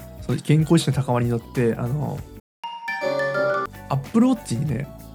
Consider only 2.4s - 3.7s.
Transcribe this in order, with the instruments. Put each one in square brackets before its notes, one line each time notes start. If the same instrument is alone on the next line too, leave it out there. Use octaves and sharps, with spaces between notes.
[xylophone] A#5
[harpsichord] G5 [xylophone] A6 D7
[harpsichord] C#3 F#3 D4
[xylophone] A6
[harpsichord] C2 G3 [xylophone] F6
[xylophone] D6 F#6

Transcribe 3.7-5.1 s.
アップルウォッチにね